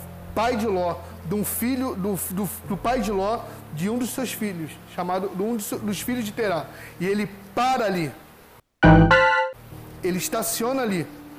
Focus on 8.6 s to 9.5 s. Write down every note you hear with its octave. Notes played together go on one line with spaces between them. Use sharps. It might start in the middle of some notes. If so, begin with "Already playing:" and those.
G#1 E3 D#4 G5 F#6
C5 A5 F6 F#6 B6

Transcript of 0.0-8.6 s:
pai de Ló, de um filho do, do, do pai de Ló, de um dos seus filhos, chamado de um dos, dos filhos de Terá. E ele para ali,